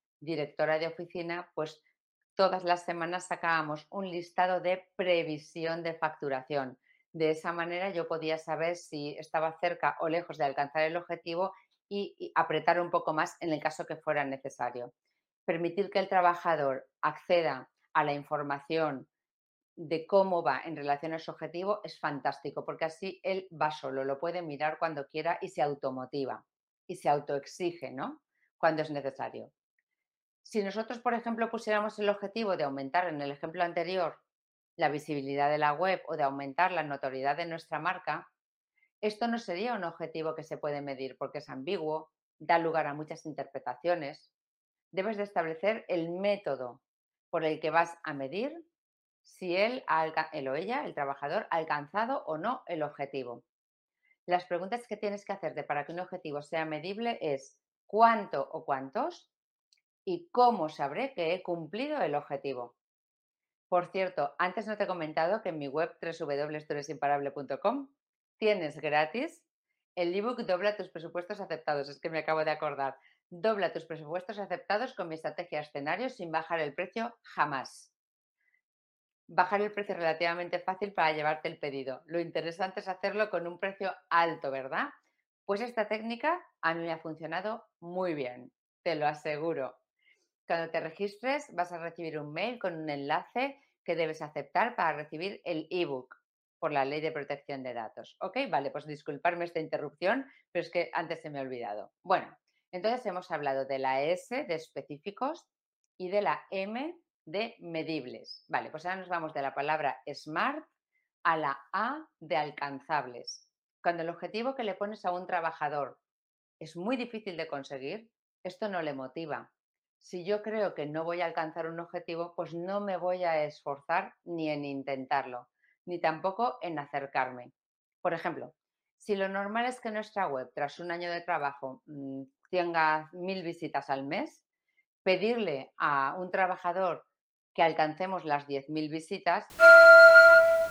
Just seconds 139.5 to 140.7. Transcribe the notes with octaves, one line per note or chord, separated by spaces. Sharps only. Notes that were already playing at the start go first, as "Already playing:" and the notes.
E5 F6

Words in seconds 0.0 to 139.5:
directora de oficina, pues todas las semanas sacábamos un listado de previsión de facturación. De esa manera yo podía saber si estaba cerca o lejos de alcanzar el objetivo y apretar un poco más en el caso que fuera necesario. Permitir que el trabajador acceda a la información de cómo va en relación a su objetivo es fantástico, porque así él va solo, lo puede mirar cuando quiera y se automotiva y se autoexige, ¿no? Cuando es necesario. Si nosotros, por ejemplo, pusiéramos el objetivo de aumentar en el ejemplo anterior la visibilidad de la web o de aumentar la notoriedad de nuestra marca, esto no sería un objetivo que se puede medir porque es ambiguo, da lugar a muchas interpretaciones. Debes de establecer el método por el que vas a medir si él, él o ella, el trabajador, ha alcanzado o no el objetivo. Las preguntas que tienes que hacerte para que un objetivo sea medible es cuánto o cuántos y cómo sabré que he cumplido el objetivo. Por cierto, antes no te he comentado que en mi web www.turesimparable.com tienes gratis el ebook Dobla tus presupuestos aceptados. Es que me acabo de acordar. Dobla tus presupuestos aceptados con mi estrategia escenario sin bajar el precio jamás bajar el precio relativamente fácil para llevarte el pedido. Lo interesante es hacerlo con un precio alto, ¿verdad? Pues esta técnica a mí me ha funcionado muy bien, te lo aseguro. Cuando te registres vas a recibir un mail con un enlace que debes aceptar para recibir el ebook por la ley de protección de datos. ¿Ok? Vale, pues disculparme esta interrupción, pero es que antes se me ha olvidado. Bueno, entonces hemos hablado de la S de específicos y de la M de medibles. Vale, pues ahora nos vamos de la palabra smart a la A de alcanzables. Cuando el objetivo que le pones a un trabajador es muy difícil de conseguir, esto no le motiva. Si yo creo que no voy a alcanzar un objetivo, pues no me voy a esforzar ni en intentarlo, ni tampoco en acercarme. Por ejemplo, si lo normal es que nuestra web, tras un año de trabajo, mm, tenga mil visitas al mes, pedirle a un trabajador que alcancemos las 10.000 visitas